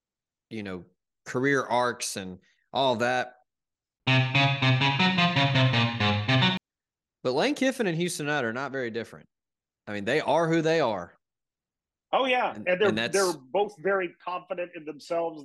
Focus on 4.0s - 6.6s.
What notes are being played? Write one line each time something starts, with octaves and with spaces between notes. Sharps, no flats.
C3
C#3
C3
C#3
F#3
F3
C#3
C3
A#2
G#2
C3
F#3